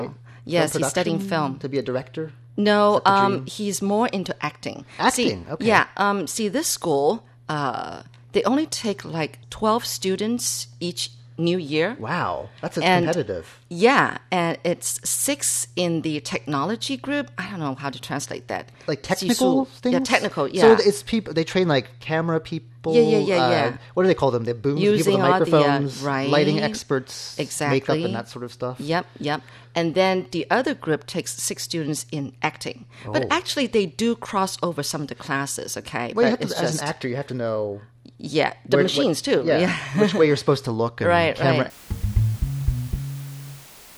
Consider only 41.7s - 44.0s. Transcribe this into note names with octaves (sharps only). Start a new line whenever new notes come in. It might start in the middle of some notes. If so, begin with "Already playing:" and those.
F#2
G#2
A2
C#3
B2
C#3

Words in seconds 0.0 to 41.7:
right? Yes, he's studying film. To be a director? No, Is um, he's more into acting. Acting, See, okay. Yeah. Um, see, this school, uh, they only take like twelve students each new year. Wow. That's And- competitive. Yeah, and it's six in the technology group. I don't know how to translate that. Like technical 技术 things? Yeah, technical. Yeah. So it's people, they train like camera people. Yeah, yeah, yeah, uh, yeah. What do they call them? The boom Using people, the all the, uh, microphones, right. lighting experts, Exactly. makeup and that sort of stuff. Yep, yep. And then the other group takes six students in acting. But Oh. actually, they do cross over some of the classes, okay? Well, you but have to, it's as just, an actor, you have to know yeah, the where- machines what- too. Yeah, Yeah. which way you're supposed to look and Right, camera right.